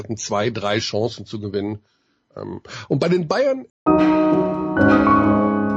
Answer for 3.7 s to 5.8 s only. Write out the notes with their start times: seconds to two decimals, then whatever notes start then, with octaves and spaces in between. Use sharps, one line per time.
3.86 D#3 F#3 D#4 D#6
4.32 D#3 F#3 D#4
4.76 G#2 G#3 C#4 F#6
4.92 D#6
5.07 C#6
5.22 G#2 G#3 C#4